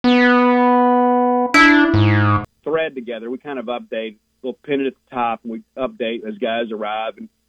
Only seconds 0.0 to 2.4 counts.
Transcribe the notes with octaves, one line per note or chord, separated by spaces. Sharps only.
B3
D4 E4
G#2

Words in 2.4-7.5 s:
thread together. We kind of update, we'll pin it at the top, and we update as guys arrive and